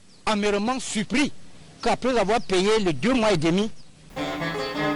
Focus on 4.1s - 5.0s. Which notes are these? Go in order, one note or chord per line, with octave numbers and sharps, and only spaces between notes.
F#2 D3 C4
E3 A3
C4 G#4
D3 G#3 D4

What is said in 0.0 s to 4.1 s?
amèrement surpris qu'après avoir payé les deux mois et demi,